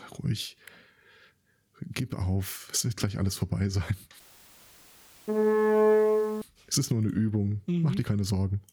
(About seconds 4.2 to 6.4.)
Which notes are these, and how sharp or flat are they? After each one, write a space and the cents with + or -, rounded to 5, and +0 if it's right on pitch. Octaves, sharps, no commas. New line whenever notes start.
A3 -40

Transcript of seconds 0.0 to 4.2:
ruhig, gib auf, es wird gleich alles vorbei sein.